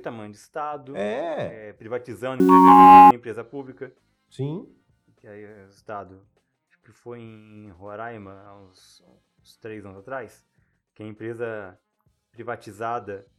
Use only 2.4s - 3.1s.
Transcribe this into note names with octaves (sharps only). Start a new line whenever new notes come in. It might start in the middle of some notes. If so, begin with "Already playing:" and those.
Already playing: F#3 C#4 F#4
A#5 C#6
G#5 C6
G#5 C6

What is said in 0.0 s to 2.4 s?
o tamanho do Estado, É, é, privatizando